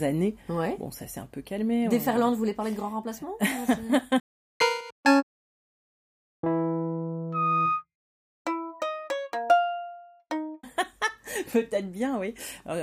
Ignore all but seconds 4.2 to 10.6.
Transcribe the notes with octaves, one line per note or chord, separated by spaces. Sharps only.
A#4 B4 C7
C#4 G#5 A5
E3 E4
D#6
E4
D#5
C#5
A#3
F5
D#4